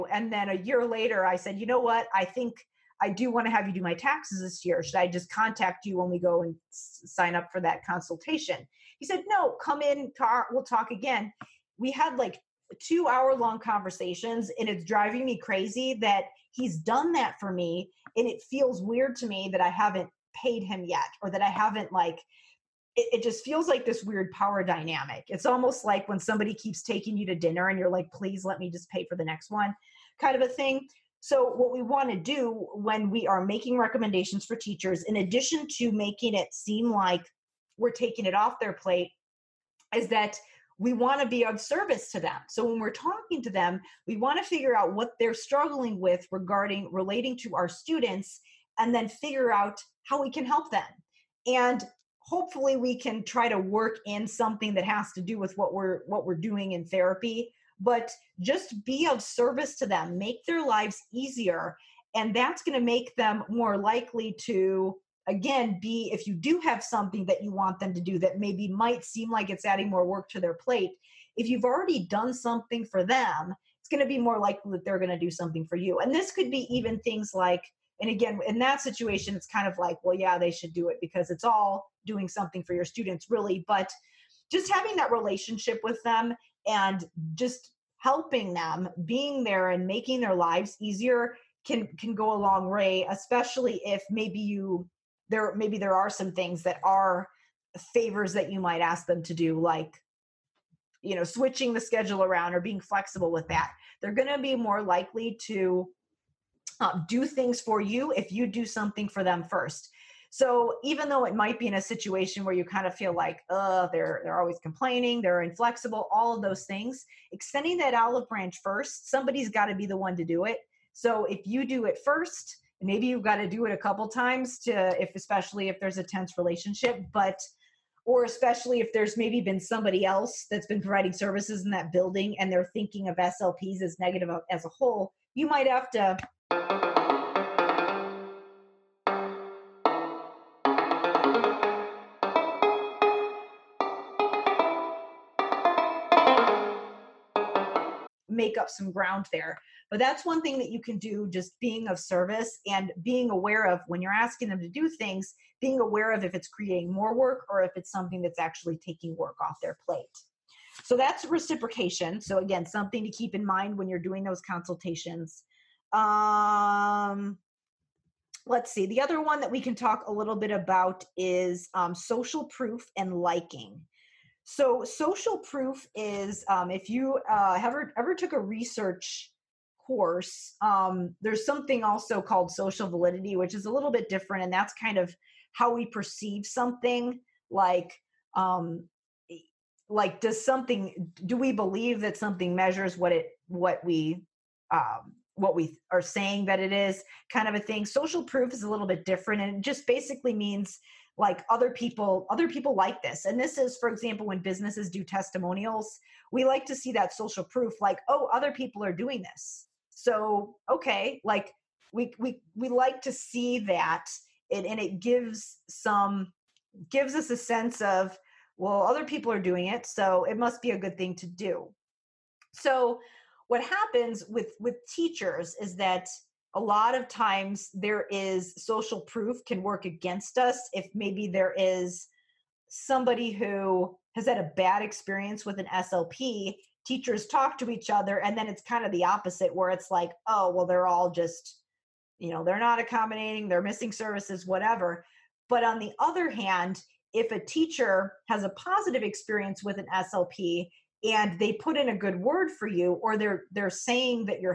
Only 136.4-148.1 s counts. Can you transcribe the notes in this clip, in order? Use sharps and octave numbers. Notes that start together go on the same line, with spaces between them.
F3
G3
F3
E3
C#3
G3
F3
E3
F3
G3
G3
E3
C#3
E3
E3
F3
E3
C#3
A#3
G#3
G#3
G3
E4
G#4
G#4
G4
G#4
G#4
G4
E4
G4
G4
F4
E4
F4
E4
C4
A#3
G#3
G#3
G3
E3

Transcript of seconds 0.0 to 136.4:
And then a year later i said you know what? I think i do want to have you do my taxes this year. Should i just contact you when we go and s- sign up for that consultation? He said no come in tar- we'll talk again. We had like two hour long conversations and it's driving me crazy that he's done that for me and it feels weird to me that i haven't paid him yet or that i haven't like it, it, just feels like this weird power dynamic it's almost like when somebody keeps taking you to dinner and you're like please let me just pay for the next one kind of a thing so what we want to do when we are making recommendations for teachers in addition to making it seem like we're taking it off their plate is that we want to be of service to them. So when we're talking to them, we want to figure out what they're struggling with regarding relating to our students and then figure out how we can help them. And hopefully we can try to work in something that has to do with what we're what we're doing in therapy, but just be of service to them, make their lives easier, and that's going to make them more likely to again be if you do have something that you want them to do that maybe might seem like it's adding more work to their plate if you've already done something for them it's going to be more likely that they're going to do something for you. And this could be even things like and again in that situation it's kind of like well yeah they should do it because it's all doing something for your students really. But just having that relationship with them and just helping them being there and making their lives easier can can go a long way especially if maybe you there maybe there are some things that are favors that you might ask them to do like you know switching the schedule around or being flexible with that. They're going to be more likely to do things for you if you do something for them first. So even though it might be in a situation where you kind of feel like uh they're they're always complaining they're inflexible all of those things extending that olive branch first somebody's got to be the one to do it. So if you do it first maybe you've got to do it a couple times to if especially if there's a tense relationship but or especially if there's maybe been somebody else that's been providing services in that building and they're thinking of SLPs as negative as a whole, you might have to